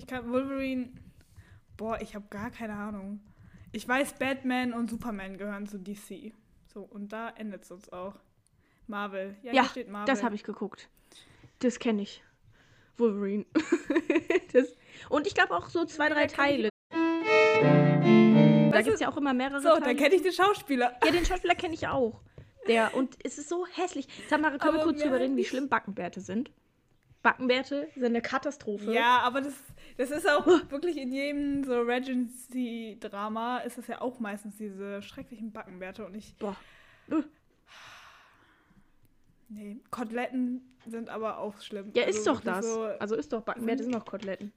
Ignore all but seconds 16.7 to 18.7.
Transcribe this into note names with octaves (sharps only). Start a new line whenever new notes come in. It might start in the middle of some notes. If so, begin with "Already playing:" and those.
E4
A4 D#5
D3 F3 C4
A3 F4
D#3 D4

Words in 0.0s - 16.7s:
Ich kann Wolverine. Boah, ich habe gar keine Ahnung. Ich weiß, Batman und Superman gehören zu DC. So, und da endet es uns auch. Marvel. Ja, Ja, hier steht Marvel. Das habe ich geguckt. Das kenne ich. Wolverine. das, und ich glaube auch so zwei, drei da kenn ich- Teile.